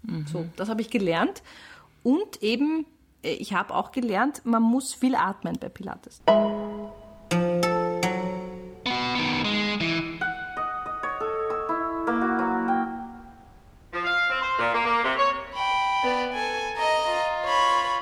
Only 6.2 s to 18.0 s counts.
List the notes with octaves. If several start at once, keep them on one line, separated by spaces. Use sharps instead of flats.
G#3 E5 B5
F3
A4
F#3
B3 F#4
D#3 B3
G#3
E3
F#5
D#5
D#5
C#5
A4
E6
E4
A#3
F#4
F#3
G5
F3
F5
C4
C5
A#2
A#3
A#3
C3
C#5
G5 B5
B3 D5
A4 G#5
D#5 A#5
F4
C#5 B5